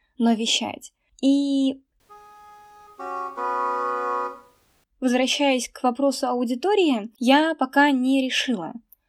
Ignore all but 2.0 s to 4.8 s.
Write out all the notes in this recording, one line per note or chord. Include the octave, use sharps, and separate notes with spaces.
G#4
C#4 F#4 G4
B3 C#4 F#4 B4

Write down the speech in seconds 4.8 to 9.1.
Возвращаясь к вопросу аудитории, я пока не решила,